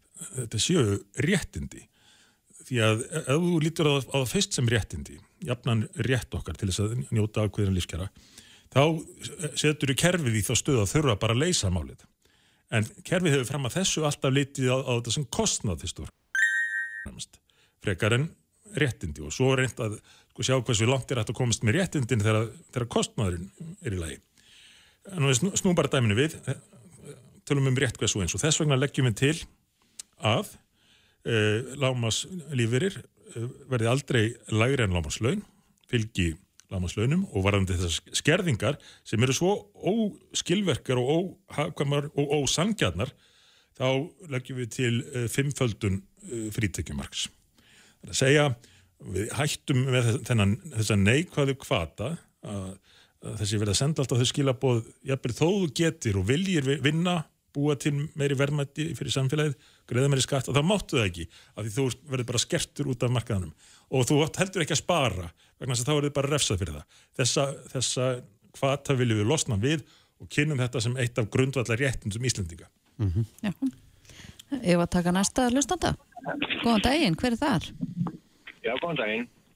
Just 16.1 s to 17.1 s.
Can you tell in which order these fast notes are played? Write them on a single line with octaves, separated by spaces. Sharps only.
G6 A6 A#6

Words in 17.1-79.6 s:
fremst, frekar en réttindi og svo reynd að sko, sjá hversu langt er hægt að komast með réttindin þegar, þegar kostnaðurinn er í lagi. En við snúum bara dæminu við, tölum um rétt hversu eins og þess vegna leggjum við til að uh, lámaslífirir uh, verði aldrei lægri en lámaslaun, fylgi lámaslaunum og varðandi þessar skerðingar sem eru svo óskilverkar og óhagkvæmar og ósangjarnar þá leggjum við til uh, fimmföldun frítekjumarks. Að segja, við hættum með þennan, þessa neikvæðu kvata að, að þessi verið að senda alltaf þau skilaboð, jafnveg þó þú getur og viljir vinna, búa til meiri verðmætti fyrir samfélagið, greiða meiri skatt og það máttu það ekki, af því þú verður bara skertur út af markaðanum og þú heldur ekki að spara, vegna þess að þá verður bara refsað fyrir það. Þessa, þessa kvata viljum við losna við og kynum þetta sem eitt af grundvallar réttindum Íslendinga. Mm -hmm. Já, ég var að taka næsta hlustanda. Góðan daginn, hver er þar? Já, góðan daginn.